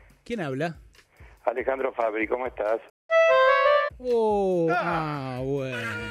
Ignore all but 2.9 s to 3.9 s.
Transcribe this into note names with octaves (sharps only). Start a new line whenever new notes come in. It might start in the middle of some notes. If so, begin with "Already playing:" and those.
E5
C5
C#5
D5